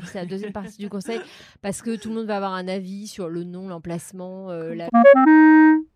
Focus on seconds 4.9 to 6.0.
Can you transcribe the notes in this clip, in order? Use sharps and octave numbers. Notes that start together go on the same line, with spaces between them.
A#3
C#5
C4
D#4